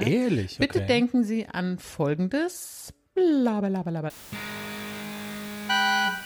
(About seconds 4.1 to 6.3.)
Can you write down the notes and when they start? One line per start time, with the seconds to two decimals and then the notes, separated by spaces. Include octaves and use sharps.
4.33 G#3 A#4
5.69 G5 B5 F#6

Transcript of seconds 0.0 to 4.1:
Ehrlich? Bitte Okay. denken Sie an Folgendes. Blablabla.